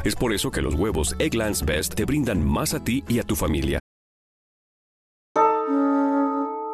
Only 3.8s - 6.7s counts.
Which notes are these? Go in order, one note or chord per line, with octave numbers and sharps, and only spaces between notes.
D#4 A4 D6
C#4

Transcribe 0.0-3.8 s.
Es por eso que los huevos Egglands Best te brindan más a ti y a tu familia.